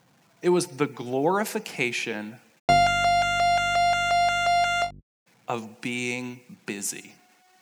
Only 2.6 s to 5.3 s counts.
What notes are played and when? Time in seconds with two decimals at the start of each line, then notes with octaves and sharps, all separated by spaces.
2.69 G1 F5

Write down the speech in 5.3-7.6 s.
of being busy.